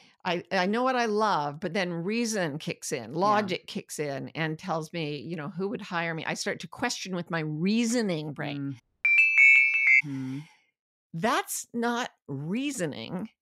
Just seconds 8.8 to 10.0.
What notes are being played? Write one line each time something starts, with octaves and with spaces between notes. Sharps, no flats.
D7
E7
C#7
E7
E7
C7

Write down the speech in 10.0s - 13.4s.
Mhm. That's not reasoning.